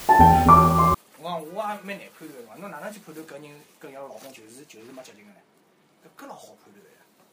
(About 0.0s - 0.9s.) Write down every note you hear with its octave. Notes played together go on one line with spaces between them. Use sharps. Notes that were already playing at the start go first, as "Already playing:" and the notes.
A5
E2 G5
E2 D6
C6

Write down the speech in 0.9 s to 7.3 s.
我讲我也蛮难判断个，侬哪能去判断搿人跟伊拉老公就是就是没激情个呢？搿搿老好判断个呀。